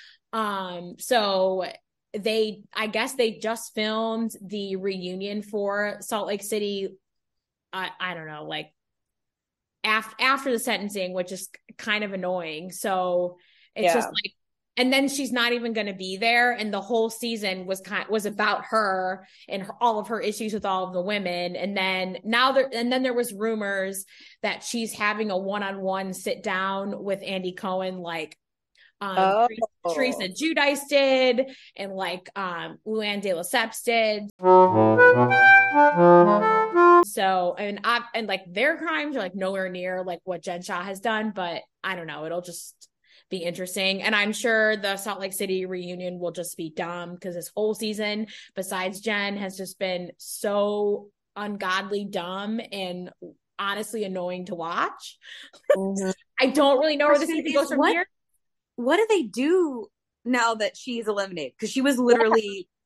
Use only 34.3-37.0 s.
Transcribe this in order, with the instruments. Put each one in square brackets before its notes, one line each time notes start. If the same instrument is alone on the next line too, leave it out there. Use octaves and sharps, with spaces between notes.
[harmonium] F#3
A2
B4
B2
G5
D4
F3
G#3
A4
F4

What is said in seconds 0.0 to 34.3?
Um, so they i guess they just filmed the reunion for salt lake city i i don't know like after after the sentencing which is kind of annoying so it's yeah. just like and then she's not even going to be there and the whole season was kind was about her and her, all of her issues with all of the women and then now there and then there was rumors that she's having a one-on-one sit down with Andy Cohen like um, oh. Teresa Giudice did, and like um, Luann de Lesseps did.